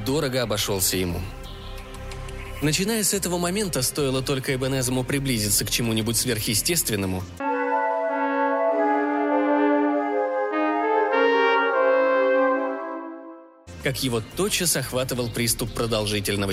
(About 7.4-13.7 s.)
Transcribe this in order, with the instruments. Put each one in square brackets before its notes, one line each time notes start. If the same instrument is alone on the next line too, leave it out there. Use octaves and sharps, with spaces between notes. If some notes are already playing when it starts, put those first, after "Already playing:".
Already playing: [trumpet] C#4 [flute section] A5
[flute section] B4
E5
B4
[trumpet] C#4 [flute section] A5
[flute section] B4
E5
[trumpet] D4 [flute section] G#4
[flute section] F5
G#4
C5
G#4
F5
G#4
C5
G#4
[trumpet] D#4 [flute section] F5
[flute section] G#4
[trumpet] A4
[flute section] C5
[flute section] C#4 [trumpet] A#4
[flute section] G4
C#4
[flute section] E4 [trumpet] C5
[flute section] C#4
G4
C#4
E4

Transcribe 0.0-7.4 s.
дорого обошелся ему. Начиная с этого момента, стоило только Эбенезому приблизиться к чему-нибудь сверхъестественному,